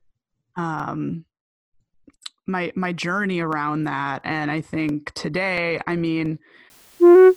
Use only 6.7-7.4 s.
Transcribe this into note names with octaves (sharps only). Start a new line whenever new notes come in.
F4
F#4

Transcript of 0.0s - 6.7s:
um, my my journey around that, and I think today, I mean,